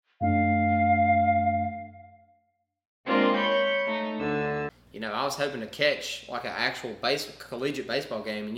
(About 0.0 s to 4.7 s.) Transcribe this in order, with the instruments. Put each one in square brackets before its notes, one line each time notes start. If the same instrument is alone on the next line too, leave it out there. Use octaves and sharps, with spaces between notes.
[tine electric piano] F#2 A3 D4 [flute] F5
[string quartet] G#3 A#3 C4 D4 F4 A#4
C#5 B5 C#6 G6
A3 D#4
D2 D3 E6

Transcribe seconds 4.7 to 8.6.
you know, I was hoping to catch like an actual base collegiate baseball game, and